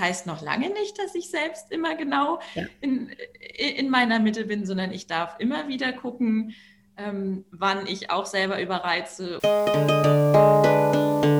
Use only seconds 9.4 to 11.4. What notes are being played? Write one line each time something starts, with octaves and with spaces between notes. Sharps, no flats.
G#3 D#5
D#5
D3
D#5
D3 D5
G#3
D4 B4
D4
D3